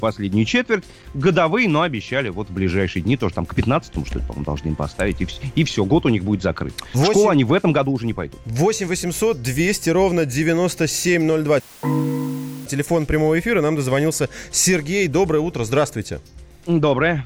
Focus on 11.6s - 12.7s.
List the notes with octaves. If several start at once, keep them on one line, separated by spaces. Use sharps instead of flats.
D3 C4 D#4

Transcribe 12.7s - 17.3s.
Телефон прямого эфира. Нам дозвонился Сергей. Доброе утро. Здравствуйте. Доброе.